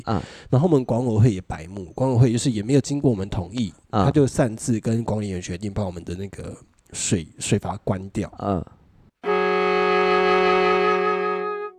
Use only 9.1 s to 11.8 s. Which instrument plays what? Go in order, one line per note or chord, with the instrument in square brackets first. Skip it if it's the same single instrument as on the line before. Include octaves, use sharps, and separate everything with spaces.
[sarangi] F#3 [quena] G#4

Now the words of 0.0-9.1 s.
嗯。然后我们管委会也白目，管委会就是也没有经过我们同意，嗯。他就擅自跟管理员决定把我们的那个水水阀关掉，嗯，